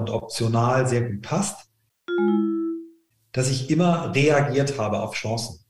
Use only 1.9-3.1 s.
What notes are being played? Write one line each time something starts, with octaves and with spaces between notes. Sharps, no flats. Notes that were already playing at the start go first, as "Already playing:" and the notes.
F4
G#3
E4